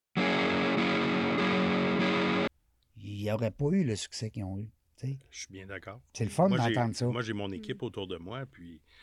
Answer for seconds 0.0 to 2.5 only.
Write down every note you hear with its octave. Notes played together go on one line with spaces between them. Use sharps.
F#3 A#3 C#4 E4 G#4
F#3 A#3 C#4 E4 G#4
F#3 A#3 C#4 E4 G#4
F#3 A#3 C#4 E4 G#4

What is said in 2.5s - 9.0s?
il n'y aurait pas eu le succès qu'ils ont eu. Je suis bien d'accord. C'est le fun Moi, j'ai- d'entendre ça. Moi, j'ai mon équipe autour de moi, puis